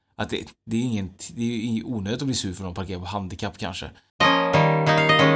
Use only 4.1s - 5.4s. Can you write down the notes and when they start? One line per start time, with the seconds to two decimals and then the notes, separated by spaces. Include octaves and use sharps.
4.20 F3 A#3 C#4 D#5
4.53 D#3 G3 A#3
4.86 D#3 A#3 D#4
4.97 F5
5.09 D#5
5.19 D#3 G#3 C#4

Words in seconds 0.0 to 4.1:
Att det, det är ingen, det är ju onödigt att bli sur för någon parkerar på handikapp kanske.